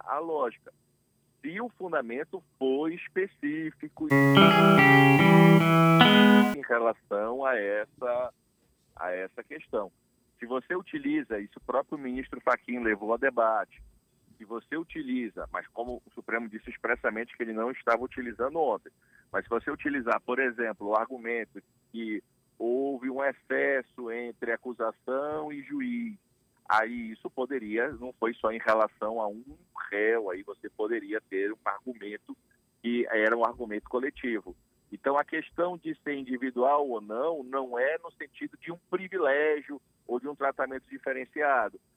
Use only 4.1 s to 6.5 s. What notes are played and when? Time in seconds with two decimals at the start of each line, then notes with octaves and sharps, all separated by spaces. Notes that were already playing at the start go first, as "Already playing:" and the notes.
Already playing: C#3
4.37 E3 G3
4.51 G#4
4.78 C#3 G4
5.19 E3 G3
5.60 E3
6.01 G#3 B3